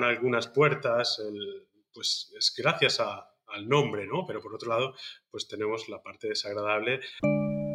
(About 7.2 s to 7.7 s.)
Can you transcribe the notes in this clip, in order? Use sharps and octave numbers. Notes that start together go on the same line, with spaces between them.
D3 G#3 D4 D5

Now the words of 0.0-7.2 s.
algunas puertas, el- pues es gracias al nombre, ¿no? Pero por otro lado, pues tenemos la parte desagradable,